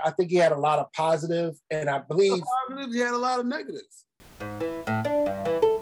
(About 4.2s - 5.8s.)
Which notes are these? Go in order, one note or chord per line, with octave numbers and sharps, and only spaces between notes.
G#2
E3
A2
D4
G2
E3
A4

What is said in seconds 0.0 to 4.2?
I think he had a lot of positive, and I believe Positives, he had a lot of negatives.